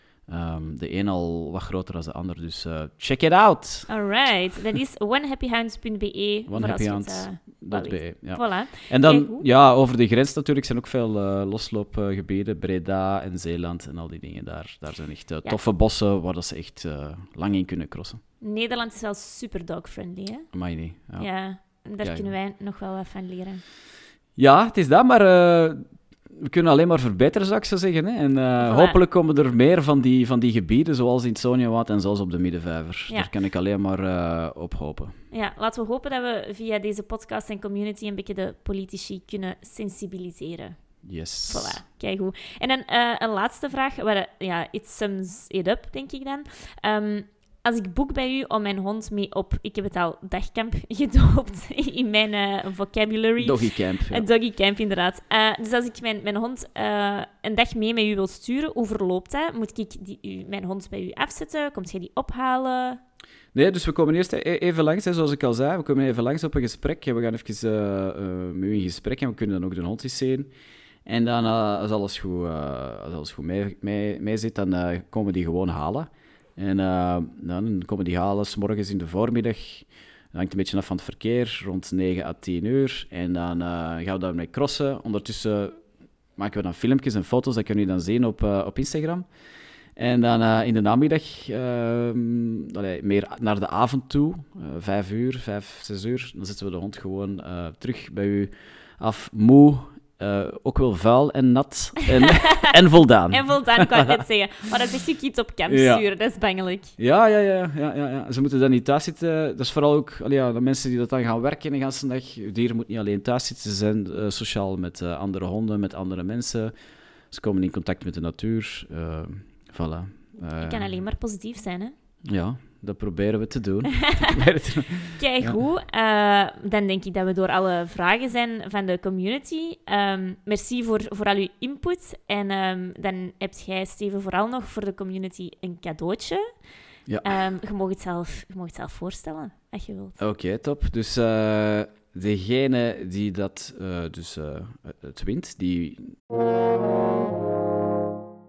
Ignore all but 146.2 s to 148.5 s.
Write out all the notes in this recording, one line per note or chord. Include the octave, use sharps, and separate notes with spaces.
A#2 F#3 A#3
G#3
G#2 F3 G#3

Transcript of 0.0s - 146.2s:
Ehm, de een al wat groter dan de ander, dus eh, check it out! Alright, dat is onehappyhounds.be. voor als je het, Onehappyhounds. eh, ja. Voilà. En dan, ja, over de grens natuurlijk zijn ook veel eh, losloopgebieden. Breda en Zeeland en al die dingen. Daar, daar zijn echt Ja. toffe bossen waar dat ze echt lang in kunnen crossen. Nederland is wel super dog-friendly, hè? Amai niet. Ja. Ja. Ja. en daar kunnen wij nog wel wat van leren. het is dat, maar we kunnen alleen maar verbeteren, zou ik zo zeggen. Hè. En eh, hopelijk komen er meer van die, van die gebieden, zoals in Soniawaard en zoals op de Middenvijver. Ja. Daar kan ik alleen maar eh, op hopen. Ja, laten we hopen dat we via deze podcast en community een beetje de politici kunnen sensibiliseren. Yes. Voilà, kijk goed. En dan eh, een laatste vraag, waar, ja, it sums it up, denk ik dan. Ehm, als ik boek bij u om mijn hond mee op, ik heb het al dagkamp gedoopt in mijn eh, vocabulary. Doggy camp. Ja. Een doggy camp, inderdaad. Eh, dus als ik mijn, mijn hond eh, een dag mee met u wil sturen, hoe verloopt dat? Moet ik die, u, mijn hond bij u afzetten? Komt jij die ophalen? Nee, dus we komen eerst e- even langs, hè, zoals ik al zei. We komen even langs op een gesprek. We gaan even met u in gesprek en we kunnen dan ook de hond eens zien. En dan, als alles goed, als alles goed mee, mee, mee zit, dan komen we die gewoon halen. En eh, dan komen die halen s morgens in de voormiddag. Dat hangt een beetje af van het verkeer, rond 9 à 10 uur. En dan eh, gaan we daarmee crossen. Ondertussen maken we dan filmpjes en foto's, dat kunnen jullie dan zien op, eh, op Instagram. En dan in de namiddag, ehm, meer naar de avond toe, eh, vijf uur, vijf, zes uur, dan zetten we de hond gewoon terug bij u af, moe, eh, ook wel vuil en nat en, en voldaan. En voldaan, kan ik net zeggen. Maar dat is echt je kind op camp Ja. sturen, dat is bangelijk. Ja, ja, ja, ja, ja, ja. Ze moeten dan niet thuis zitten. Dat is vooral ook allee, ja, de mensen die dat dan gaan werken de hele dag. Je dier moet niet alleen thuis zitten. Ze zijn eh, sociaal met eh, andere honden, met andere mensen. Ze komen in contact met de natuur. voilà. Het kan alleen maar positief zijn, hè? Ja, dat proberen we te doen. Kijk, goed. Eh, dan denk ik dat we door alle vragen zijn van de community. Ehm, merci voor, voor al uw input. En ehm, dan heb jij, Steven, vooral nog voor de community een cadeautje. Ja. Ehm, je, mag het zelf, je mag het zelf voorstellen, als je wilt. Oké, top. Dus eh, degene die dat eh, dus, het wint, die,